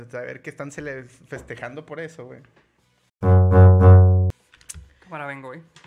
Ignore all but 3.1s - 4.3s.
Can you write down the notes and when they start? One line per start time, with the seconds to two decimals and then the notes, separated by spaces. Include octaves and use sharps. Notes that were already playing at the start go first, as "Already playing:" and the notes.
3.23 F#2
3.52 F#2
3.81 F#2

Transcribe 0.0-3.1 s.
a ver que están cele- festejando por eso, güey.